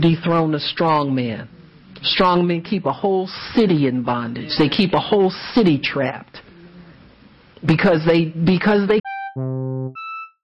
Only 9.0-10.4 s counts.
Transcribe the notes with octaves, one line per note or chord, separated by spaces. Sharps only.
G5
C3
E6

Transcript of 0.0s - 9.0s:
dethrone a strong man. Strong men keep a whole city in bondage. They keep a whole city trapped. Because they, because they